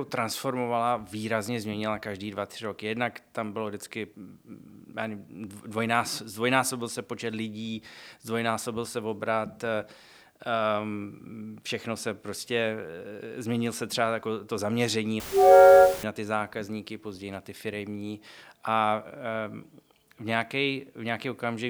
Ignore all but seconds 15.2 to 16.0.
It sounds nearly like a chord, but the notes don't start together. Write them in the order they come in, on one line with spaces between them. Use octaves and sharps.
G4 F#5 C#5 A#4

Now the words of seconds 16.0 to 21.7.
na ty zákazníky, později na ty firmní a um, v nějaký, v nějaký okamžik,